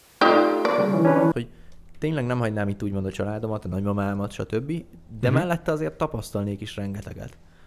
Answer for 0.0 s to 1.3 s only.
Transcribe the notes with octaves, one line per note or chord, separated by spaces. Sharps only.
A3 D#4 F4 G4 D5 C6
A#3 D5
C#3 G3
E3 C#4
C#4 D4 B4
E3